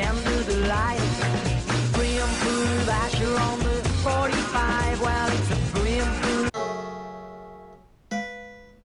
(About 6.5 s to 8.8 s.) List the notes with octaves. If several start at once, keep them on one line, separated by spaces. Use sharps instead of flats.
F#2 C#3 A3
G#3 B4 F5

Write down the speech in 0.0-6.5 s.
end of the light. Brimful of Asher on the 45, well it's a brimful